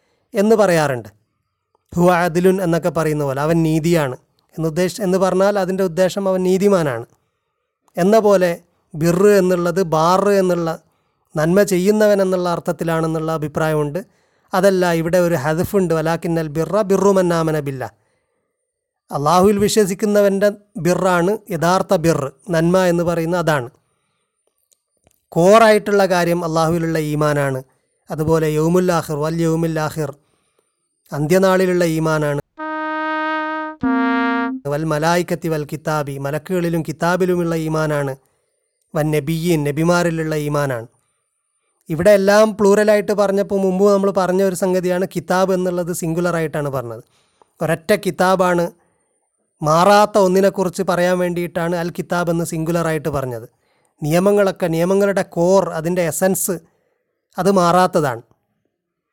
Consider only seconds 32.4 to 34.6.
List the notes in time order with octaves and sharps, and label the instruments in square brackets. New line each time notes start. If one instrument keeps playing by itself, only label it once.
[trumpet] D#4
[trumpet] A#3 [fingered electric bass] C4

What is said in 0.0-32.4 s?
എന്ന് പറയാറുണ്ട്. ഹുവ അദിലുൻ എന്നൊക്കെ പറയുന്ന പോലെ അവൻ നീതിയാണ് എന്നുദ്ദേശ എന്ന് പറഞ്ഞാൽ അതിന്റെ ഉദ്ദേശം അവൻ നീതിമാനാണ്. എന്ന പോലെ ബിറ് എന്നുള്ളത് ബാറ് എന്നുള്ള നന്മ ചെയ്യുന്നവൻ എന്നുള്ള അർത്ഥത്തിലാണെന്നുള്ള അഭിപ്രായമുണ്ട്. അതല്ല ഇവിടെ ഒരു ഹദഫുണ്ട് വലാക്കിന്നൽ ബിറ ബിറുമന്നാമന ബില്ല. അള്ളാഹുവിൽ വിശ്വസിക്കുന്നവന്റെ ബിറാണ് യഥാർത്ഥ ബിർ നന്മ എന്ന് പറയുന്ന അതാണ്. കോറായിട്ടുള്ള കാര്യം അള്ളാഹുവിലുള്ള ഈമാനാണ്. അതുപോലെ യൗമുല്ലാഹിർ വൽ യൗമുല്ലാഹിർ അന്ത്യനാളിലുള്ള ഈമാനാണ്.